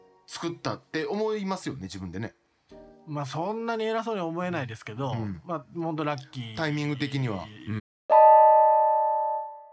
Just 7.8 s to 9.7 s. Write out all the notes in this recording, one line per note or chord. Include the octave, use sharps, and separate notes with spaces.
D5 D#5 A5 B5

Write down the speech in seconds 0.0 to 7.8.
作ったって思いますよね自分でね。まあそんなに偉そうに思えないですけど、まあ本当ラッキータイミング的には。